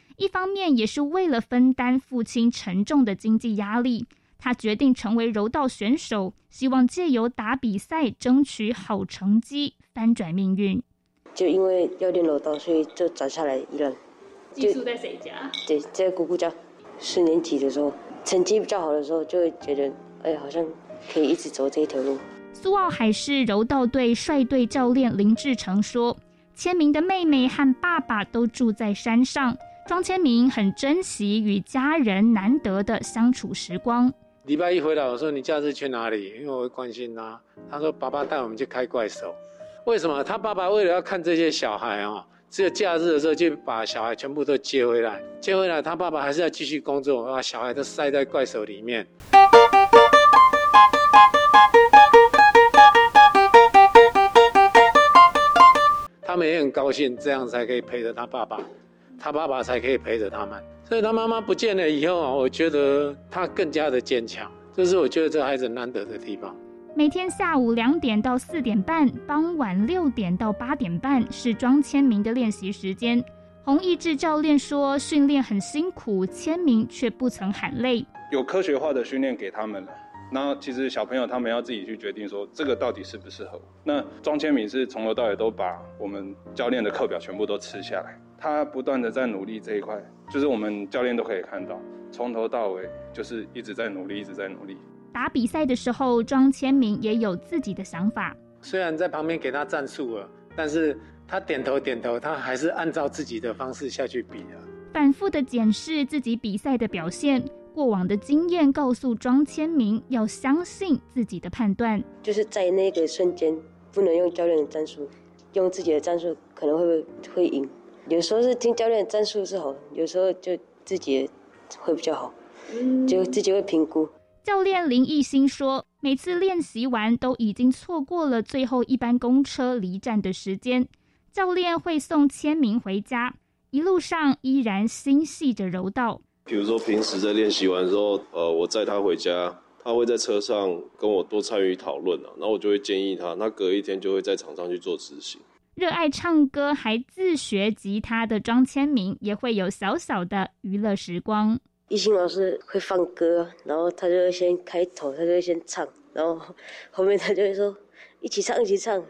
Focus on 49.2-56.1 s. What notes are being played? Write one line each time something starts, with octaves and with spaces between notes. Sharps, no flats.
G4
A#4 D5 F5
G4
A#4 D5 F5
D5
G#5
C6
D5
G#5 C6
D5
G#5 C6
D5
G#5 C6
A#4
D5 G#5
A#4
D5
G#5
A#4
D5 G#5
A#4
D5 G#5
G4
A#4 F5 A#5
G4
A#4 F5 A#5
G4
A#4 F5 A#5
G4
A#4 F5 A#5
D5
F5 C6
D5
F5 C6
D5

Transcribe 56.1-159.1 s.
他们也很高兴，这样才可以陪着他爸爸，他爸爸才可以陪着他们。所以他妈妈不见了以后啊，我觉得他更加的坚强。这是我觉得这孩子难得的地方。每天下午两点到四点半，傍晚六点到八点半是庄签名的练习时间。洪义志教练说，训练很辛苦，签名却不曾喊累。有科学化的训练给他们了，那其实小朋友他们要自己去决定说这个到底适不适合。那庄千明是从头到尾都把我们教练的课表全部都吃下来，他不断的在努力这一块，就是我们教练都可以看到。从头到尾就是一直在努力，一直在努力。打比赛的时候，庄千明也有自己的想法。虽然在旁边给他战术了，但是他点头点头，他还是按照自己的方式下去比的。反复的检视自己比赛的表现，过往的经验告诉庄千明要相信自己的判断。就是在那个瞬间，不能用教练的战术，用自己的战术可能会会赢。有时候是听教练的战术是好，有时候就自己。会比较好，就自己会评估。教练林艺兴说，每次练习完都已经错过了最后一班公车离站的时间，教练会送签名回家，一路上依然心系着柔道。比如说平时在练习完之后，呃，我载他回家，他会在车上跟我多参与讨论啊，然后我就会建议他，那隔一天就会在场上去做执行。热爱唱歌还自学吉他的庄千明，也会有小小的娱乐时光。一心老师会放歌，然后他就会先开头，他就会先唱，然后后面他就会说一起唱一起唱，